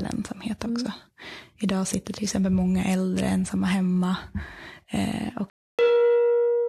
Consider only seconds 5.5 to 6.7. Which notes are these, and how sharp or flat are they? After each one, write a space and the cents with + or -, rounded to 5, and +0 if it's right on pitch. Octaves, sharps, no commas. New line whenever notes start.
A#4 +35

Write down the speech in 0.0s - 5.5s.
ensamhet också. Idag sitter till exempel många äldre ensamma hemma eh, och